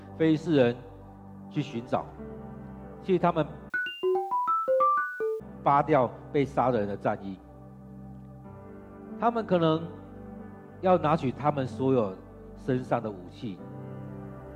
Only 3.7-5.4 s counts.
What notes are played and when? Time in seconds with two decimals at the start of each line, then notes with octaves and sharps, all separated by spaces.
3.74 F#6
3.86 F7
4.03 F#4
4.15 G5
4.31 B5
4.48 E6
4.68 C5
4.80 D6
4.97 F#6
5.20 A4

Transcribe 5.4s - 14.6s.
扒掉被杀的人的战衣，他们可能要拿取他们所有身上的武器，